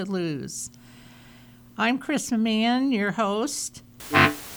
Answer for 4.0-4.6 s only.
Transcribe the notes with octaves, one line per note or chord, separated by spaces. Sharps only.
G2 D3 A3 C4 F4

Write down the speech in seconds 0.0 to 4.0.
Lose. I'm Chris Mann, your host.